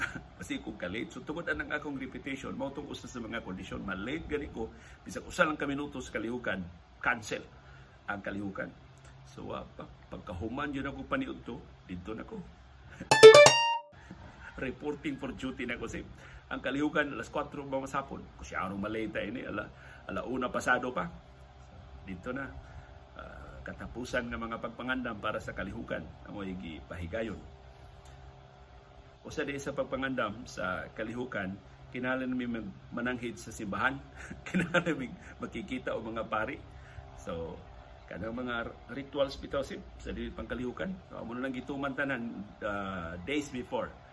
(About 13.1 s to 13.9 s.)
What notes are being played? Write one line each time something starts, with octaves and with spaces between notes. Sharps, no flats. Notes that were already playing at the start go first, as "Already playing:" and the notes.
A5
A4
D5
A#5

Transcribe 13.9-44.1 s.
Reporting for duty na ko si ang kalihukan alas 4 ba masapon. Kasi anong malate ini ala ala una pasado pa. Dito na uh, katapusan ng mga pagpangandam para sa kalihukan amoy gipahigayon. Usa di sa pagpangandam sa kalihukan kinahanglan mi mananghid sa simbahan kinahanglan mi makikita og mga pari so kanang mga rituals bitaw sa dili pangkalihukan. So amo lang gituman tanan uh, days before